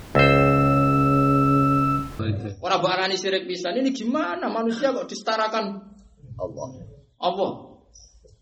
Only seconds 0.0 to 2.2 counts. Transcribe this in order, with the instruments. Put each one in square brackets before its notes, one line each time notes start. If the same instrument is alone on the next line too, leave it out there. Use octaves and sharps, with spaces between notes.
[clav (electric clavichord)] C#2 C5 [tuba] C#3 [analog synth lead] E6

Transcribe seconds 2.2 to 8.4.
Orang bukan anis sirik pisan. Ini gimana manusia kok disetarakan? Allah. Allah